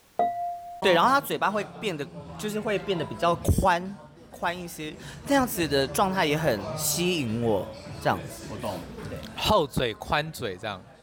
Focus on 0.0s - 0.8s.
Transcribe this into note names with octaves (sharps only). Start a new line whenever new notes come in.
F5